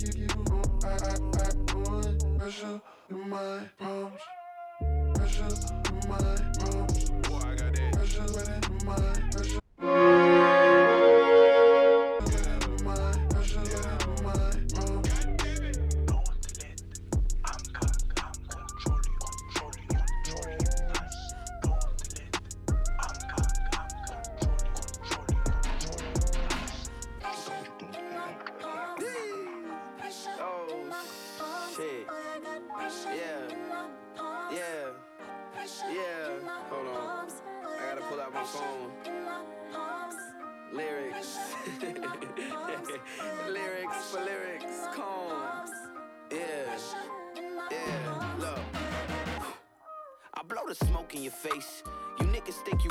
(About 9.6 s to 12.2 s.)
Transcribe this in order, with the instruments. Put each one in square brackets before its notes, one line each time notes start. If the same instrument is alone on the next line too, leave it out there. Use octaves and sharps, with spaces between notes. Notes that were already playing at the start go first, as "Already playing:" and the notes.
[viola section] F3 C#4 F4 C#5
C#4 A#4 C#5 F5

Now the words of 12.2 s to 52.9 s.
waiting on my. Pressure waiting on my you